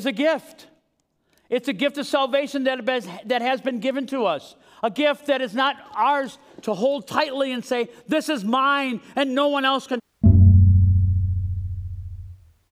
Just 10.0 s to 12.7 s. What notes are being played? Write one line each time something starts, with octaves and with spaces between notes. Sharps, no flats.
D#1 F#2 A3